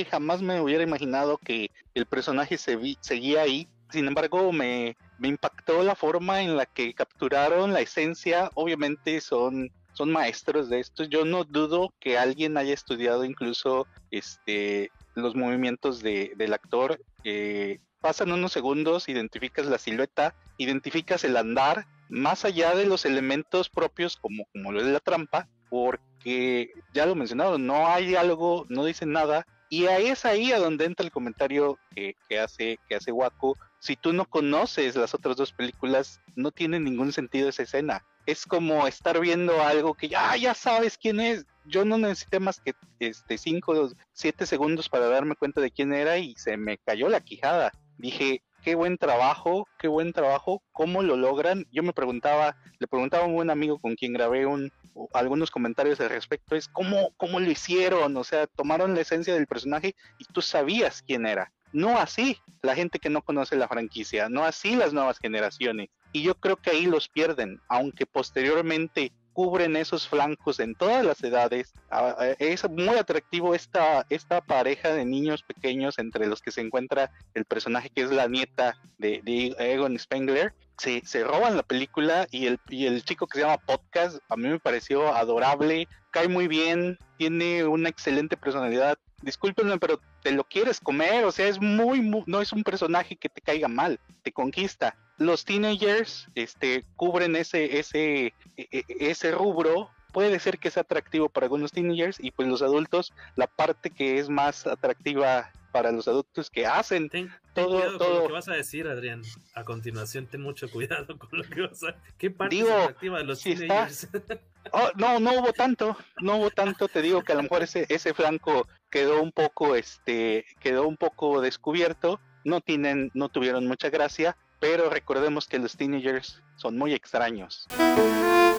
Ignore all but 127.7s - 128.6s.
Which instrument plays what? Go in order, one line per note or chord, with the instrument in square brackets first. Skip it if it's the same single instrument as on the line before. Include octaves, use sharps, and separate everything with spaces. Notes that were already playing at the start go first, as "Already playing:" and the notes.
Already playing: [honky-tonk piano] B3
[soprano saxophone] E4
[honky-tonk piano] A3 [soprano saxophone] E4
[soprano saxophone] F4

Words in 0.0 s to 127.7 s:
Jamás me hubiera imaginado que el personaje se vi, seguía ahí. Sin embargo, me, me impactó la forma en la que capturaron la esencia. Obviamente son son maestros de esto. Yo no dudo que alguien haya estudiado incluso este los movimientos de, del actor. Eh, pasan unos segundos, identificas la silueta, identificas el andar, más allá de los elementos propios como, como lo de la trampa, porque ya lo mencionado, no hay algo, no dicen nada, y ahí es ahí a donde entra el comentario que, que hace, que hace Waku. Si tú no conoces las otras dos películas, no tiene ningún sentido esa escena. Es como estar viendo algo que ya, ya sabes quién es. Yo no necesité más que este 5 o 7 segundos para darme cuenta de quién era y se me cayó la quijada dije, qué buen trabajo, qué buen trabajo, cómo lo logran. Yo me preguntaba, le preguntaba a un buen amigo con quien grabé un, algunos comentarios al respecto, es cómo, cómo lo hicieron, o sea, tomaron la esencia del personaje y tú sabías quién era. No así la gente que no conoce la franquicia, no así las nuevas generaciones. Y yo creo que ahí los pierden, aunque posteriormente cubren esos flancos en todas las edades. Ah, eh, es muy atractivo esta, esta pareja de niños pequeños entre los que se encuentra el personaje que es la nieta de, Egon Spengler. Se, se, roban la película y el, y el chico que se llama Podcast a mí me pareció adorable, cae muy bien, tiene una excelente personalidad. Discúlpenme, pero te lo quieres comer, o sea, es muy, muy, no es un personaje que te caiga mal, te conquista. Los teenagers este, cubren ese, ese, e, e, ese rubro puede ser que sea atractivo para algunos teenagers y pues los adultos, la parte que es más atractiva para los adultos que hacen ten, todo, todo. Con lo que vas a decir, Adrián. A continuación, ten mucho cuidado con lo que vas a. ¿Qué parte Digo, es atractiva de los si teenagers? Está... Oh, no, no hubo tanto, no hubo tanto. Te digo que a lo mejor ese ese flanco quedó un poco, este, quedó un poco descubierto. No tienen, no tuvieron mucha gracia, pero recordemos que los teenagers son muy extraños.